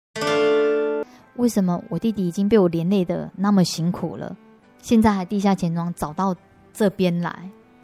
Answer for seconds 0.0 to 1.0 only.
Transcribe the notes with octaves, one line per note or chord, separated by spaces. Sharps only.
A3
D4
F4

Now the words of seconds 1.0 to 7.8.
为什么我弟弟已经被我连累的那么辛苦了，现在还地下钱庄找到这边来，